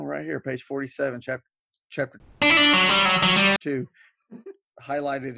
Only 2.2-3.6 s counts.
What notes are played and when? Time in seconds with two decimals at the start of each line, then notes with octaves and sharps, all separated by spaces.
2.42 D4
2.50 E4
2.57 D4
2.73 F#3
2.89 G3
3.05 F#3
3.23 F#3
3.36 G3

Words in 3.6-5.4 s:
two, highlighted